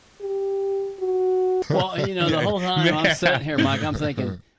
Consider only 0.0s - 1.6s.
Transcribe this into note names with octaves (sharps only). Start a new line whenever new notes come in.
G4
F#4